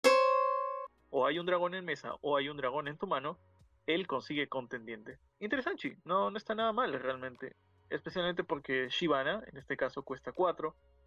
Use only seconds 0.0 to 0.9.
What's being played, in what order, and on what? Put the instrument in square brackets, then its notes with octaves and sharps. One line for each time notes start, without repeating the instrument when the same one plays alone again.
[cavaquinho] C5 C#5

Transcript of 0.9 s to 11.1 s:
o hay un dragón en mesa o hay un dragón en tu mano, él consigue contendiente. Interesante, no, no está nada mal realmente. Especialmente porque Shivana, en este caso, cuesta 4.